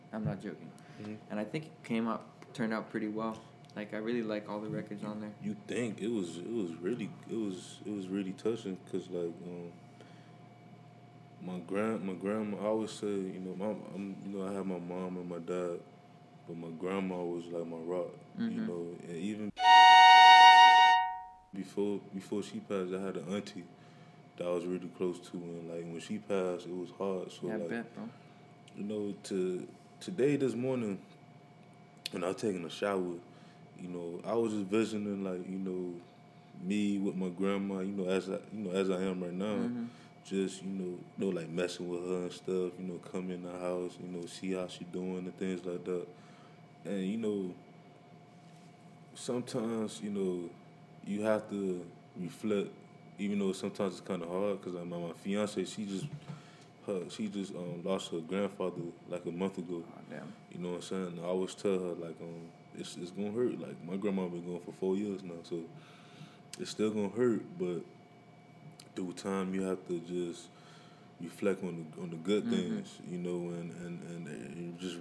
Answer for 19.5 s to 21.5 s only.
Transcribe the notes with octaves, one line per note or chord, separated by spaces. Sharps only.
F#5 A#5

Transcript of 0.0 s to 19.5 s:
I'm not joking. Mhm. And I think it came out, turned out pretty well. Like, I really like all the records on there. You think it was it was really it was it was really touching because like um, my grand my grandma I always say you know my I'm, you know I have my mom and my dad, but my grandma was like my rock. You Mhm. know, and even